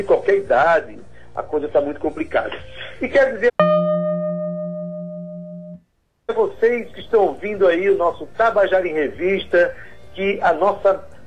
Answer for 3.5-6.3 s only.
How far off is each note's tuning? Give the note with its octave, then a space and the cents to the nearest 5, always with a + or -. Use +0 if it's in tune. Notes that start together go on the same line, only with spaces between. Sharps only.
F3 +0 D#5 -30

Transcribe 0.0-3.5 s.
de qualquer idade. A coisa está muito complicada. E quero dizer